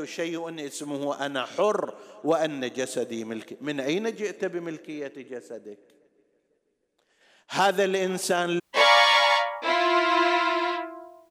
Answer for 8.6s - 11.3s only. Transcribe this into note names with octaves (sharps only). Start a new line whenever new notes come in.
D5 F5 G#5 A#5 B5 C#6
E4 F4